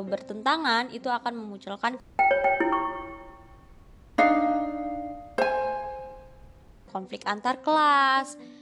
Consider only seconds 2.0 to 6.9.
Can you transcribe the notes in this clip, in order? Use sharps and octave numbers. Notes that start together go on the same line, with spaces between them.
G5
C#5
G5
E4
C#6
D4 D#4 F5
C5 G#5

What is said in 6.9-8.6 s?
konflik antar kelas.